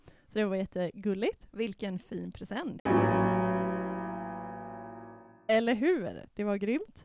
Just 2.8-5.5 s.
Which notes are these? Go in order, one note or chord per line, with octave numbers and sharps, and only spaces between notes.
A1 A#2 F#3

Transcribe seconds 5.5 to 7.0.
Eller hur? Det var grymt.